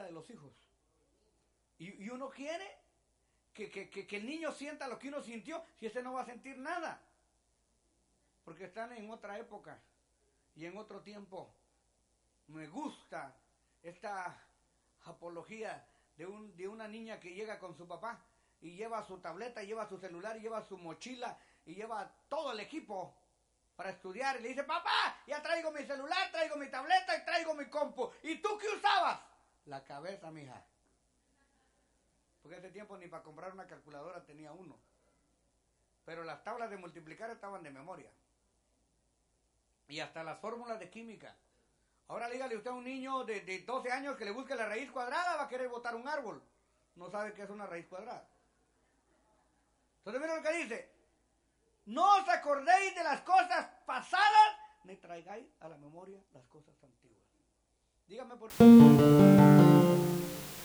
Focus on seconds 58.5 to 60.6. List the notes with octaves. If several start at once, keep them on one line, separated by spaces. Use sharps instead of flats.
A#3
D3
D3
G3
D3
F3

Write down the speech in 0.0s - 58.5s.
de los hijos. Y, y uno quiere que, el niño sienta lo que uno sintió, si ese no va a sentir nada. Porque están en otra época y en otro tiempo. Me gusta esta apología de, un, de una niña que llega con su papá y lleva su tableta, lleva su celular, lleva su mochila y lleva todo el equipo para estudiar. Y le dice, papá, ya traigo mi celular, traigo mi tableta y traigo mi compu. ¿Y tú qué usabas? La cabeza, mija. Porque ese tiempo ni para comprar una calculadora tenía uno. Pero las tablas de multiplicar estaban de memoria. Y hasta las fórmulas de química. Ahora dígale usted a un niño de, de 12 años que le busque la raíz cuadrada, va a querer botar un árbol. No sabe qué es una raíz cuadrada. Entonces miren lo que dice. No os acordéis de las cosas pasadas, ni traigáis a la memoria las cosas antiguas. Dígame por